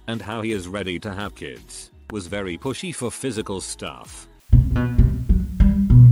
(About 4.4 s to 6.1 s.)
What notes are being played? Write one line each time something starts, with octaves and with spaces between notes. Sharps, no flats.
C3
C3
B2
C3
F#3
G3
B2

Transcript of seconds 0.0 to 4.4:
And how he is ready to have kids. Was very pushy for physical stuff.